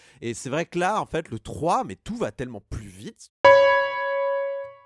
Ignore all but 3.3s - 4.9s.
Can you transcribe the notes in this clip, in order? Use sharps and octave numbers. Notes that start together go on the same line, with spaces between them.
C#5 B5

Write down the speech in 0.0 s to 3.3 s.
Et c'est vrai que là, en fait, le 3, mais tout va tellement plus vite,